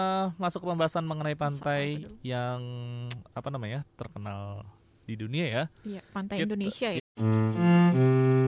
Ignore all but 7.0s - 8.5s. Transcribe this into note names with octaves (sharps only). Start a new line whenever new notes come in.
A2
F3
C3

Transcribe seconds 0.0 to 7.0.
masuk ke pembahasan mengenai pantai yang apa namanya terkenal di dunia ya. Iya, pantai Kita- Indonesia ya.